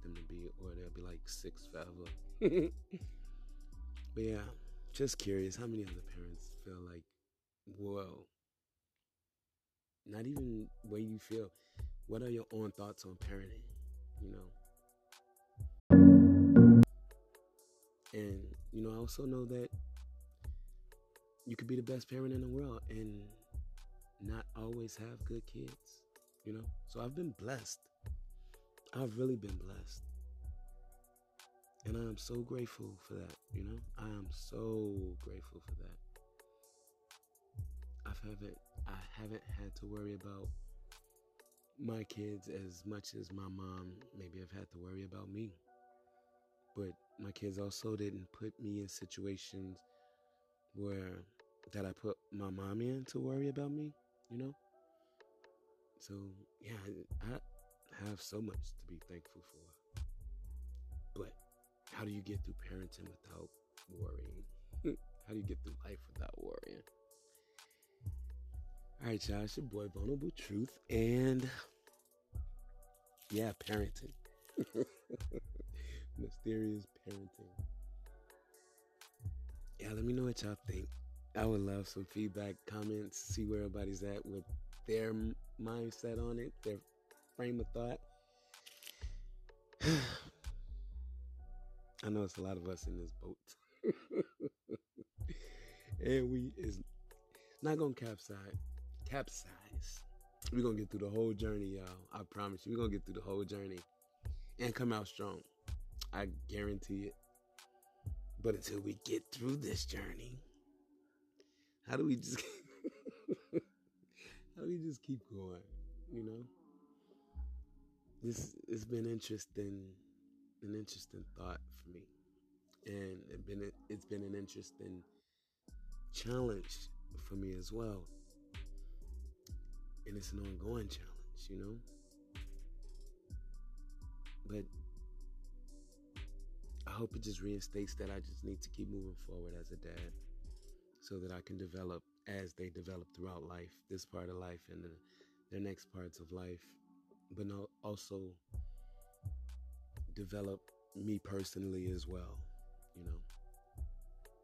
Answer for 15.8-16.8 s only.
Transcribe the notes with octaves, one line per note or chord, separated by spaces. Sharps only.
F#2 D#3 F#3 A#3 C#4
A#2 F3 A#3